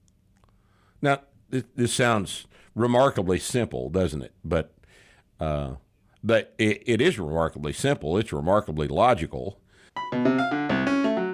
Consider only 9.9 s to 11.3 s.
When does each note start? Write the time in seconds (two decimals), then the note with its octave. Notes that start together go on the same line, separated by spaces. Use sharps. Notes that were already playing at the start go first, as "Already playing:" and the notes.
9.96 B5
10.12 B2
10.25 C3
10.38 F5
10.51 D3
10.69 C2
10.87 C#4
11.04 A3
11.17 F#3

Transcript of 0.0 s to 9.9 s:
Now, this, this sounds remarkably simple, doesn't it? But uh, but it, it is remarkably simple. It's remarkably logical.